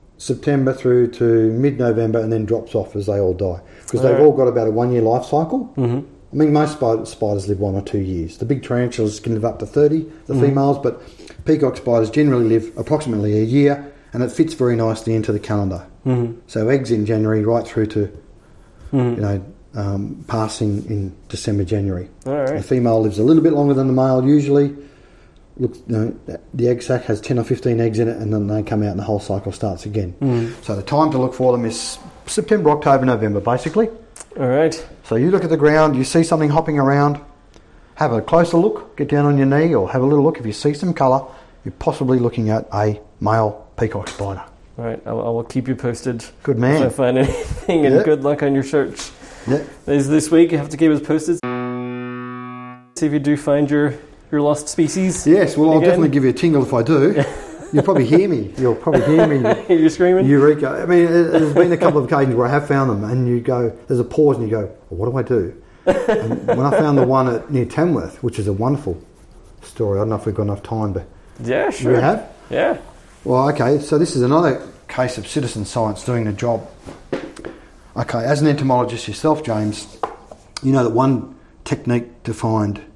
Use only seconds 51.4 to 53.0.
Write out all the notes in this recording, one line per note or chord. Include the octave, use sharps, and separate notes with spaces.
B2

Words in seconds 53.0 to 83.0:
See if you do find your your lost species. Yes, well, I'll Again? definitely give you a tingle if I do. You'll probably hear me. You'll probably hear me. You're screaming. Eureka. I mean, there's been a couple of occasions where I have found them, and you go, there's a pause, and you go, well, what do I do? and when I found the one at near Tamworth, which is a wonderful story, I don't know if we've got enough time to. yeah, sure. We have? Yeah. Well, okay, so this is another case of citizen science doing the job. Okay, as an entomologist yourself, James, you know that one technique to find